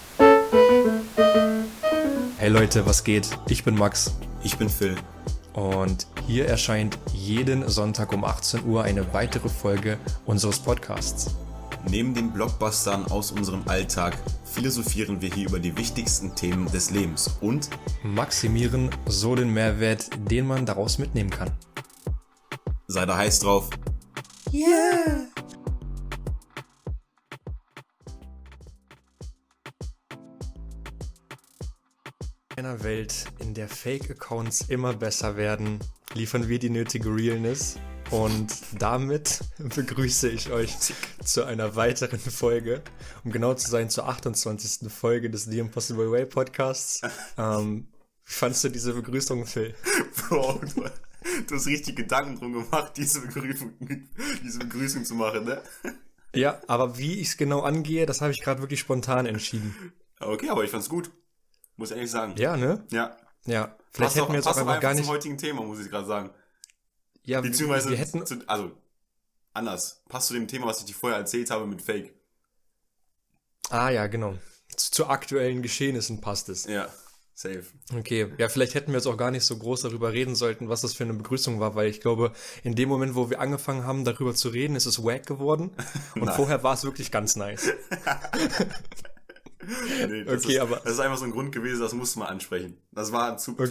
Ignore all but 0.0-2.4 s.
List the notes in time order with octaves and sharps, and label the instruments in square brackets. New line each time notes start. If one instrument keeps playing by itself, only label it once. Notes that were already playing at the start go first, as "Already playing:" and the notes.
[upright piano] C#4 C#5 [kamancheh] A4
[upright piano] A3 A4 [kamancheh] B4
[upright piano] B3
A3
[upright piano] A3 [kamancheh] D#5
[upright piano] A3
[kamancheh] D#5
[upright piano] D#4
C#4
B3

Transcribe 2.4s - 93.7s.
Hey Leute, was geht? Ich bin Max Ich bin Phil. und hier erscheint jeden Sonntag um 18 Uhr eine weitere Folge unseres Podcasts. Neben den Blockbustern aus unserem Alltag philosophieren wir hier über die wichtigsten Themen des Lebens und Maximieren so den Mehrwert, den man daraus mitnehmen kann. sei da heiß drauf. In einer Welt, in der Fake-Accounts immer besser werden, liefern wir die nötige Realness. Und damit begrüße ich euch zu einer weiteren Folge, um genau zu sein, zur 28. Folge des The Impossible Way Podcasts. Ähm, wie fandst du diese Begrüßung, Phil? Bro, du, du hast richtig Gedanken drum gemacht, diese Begrüßung, diese Begrüßung zu machen, ne? Ja, aber wie ich es genau angehe, das habe ich gerade wirklich spontan entschieden. Okay, aber ich fand's gut. Muss ehrlich sagen. Ja, ne? Ja. Ja. Vielleicht hätten wir jetzt auch passt doch einfach gar zum nicht. heutigen Thema, muss ich gerade sagen. Ja, Beziehungsweise, wir hätten. zu, also, anders. Passt zu dem Thema, was ich dir vorher erzählt habe mit Fake. Ah ja, genau. Zu, zu aktuellen Geschehnissen passt es. Ja, safe. Okay, ja, vielleicht hätten wir jetzt auch gar nicht so groß darüber reden sollten, was das für eine Begrüßung war, weil ich glaube, in dem Moment, wo wir angefangen haben, darüber zu reden, ist es wack geworden. Und vorher war es wirklich ganz nice. Nee, das Okay, ist, aber- Das ist einfach so ein Grund gewesen, das musste man ansprechen. Das war zu Okay.